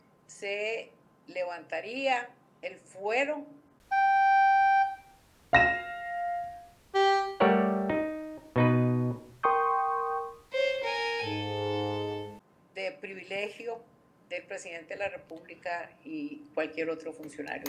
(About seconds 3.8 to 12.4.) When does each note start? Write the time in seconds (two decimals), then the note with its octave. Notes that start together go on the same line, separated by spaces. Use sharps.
3.91 G5
5.53 F5 A#6 E7
6.94 G4
7.40 G3 A3 G4 A#4 C#5 F#5
7.90 D#4
8.56 B2 D#4 B4
9.43 A#4 G5 C6 C#6 D#6 G6
10.53 C5 C#5
10.83 A#4 G#5
11.24 G#2 A4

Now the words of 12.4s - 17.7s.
de privilegio del presidente de la República y cualquier otro funcionario.